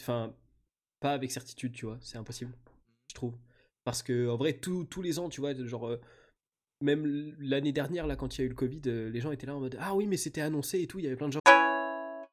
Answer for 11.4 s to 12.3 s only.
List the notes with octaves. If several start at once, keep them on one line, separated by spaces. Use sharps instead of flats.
C#4 E4 B4 C#5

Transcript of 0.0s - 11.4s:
Enfin, pas avec certitude, tu vois, c'est impossible, je trouve. Parce que en vrai, tous les ans, tu vois, genre euh, même l'année dernière, là, quand il y a eu le Covid, euh, les gens étaient là en mode Ah oui, mais c'était annoncé et tout, il y avait plein de gens